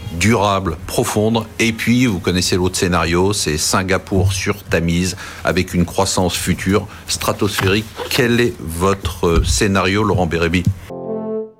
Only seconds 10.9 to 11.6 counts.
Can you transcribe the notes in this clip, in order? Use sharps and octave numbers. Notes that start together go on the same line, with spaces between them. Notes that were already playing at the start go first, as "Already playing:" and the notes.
Already playing: F2 C3 F3
A3 A4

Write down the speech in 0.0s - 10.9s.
durable, profonde. Et puis, vous connaissez l'autre scénario, c'est Singapour sur Tamise, avec une croissance future stratosphérique. Quel est votre euh, scénario, Laurent Bérébi?